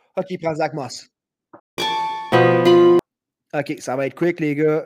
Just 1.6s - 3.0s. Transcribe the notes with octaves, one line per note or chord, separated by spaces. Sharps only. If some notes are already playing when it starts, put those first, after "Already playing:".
A5 C#6 D6
B2 F3 B3
F4 B5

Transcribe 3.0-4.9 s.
Ok, ça va être quick, les gars.